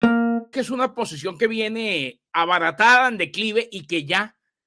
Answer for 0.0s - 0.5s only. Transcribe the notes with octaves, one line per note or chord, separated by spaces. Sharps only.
A#3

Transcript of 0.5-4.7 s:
que es una posición que viene abaratada en declive y que ya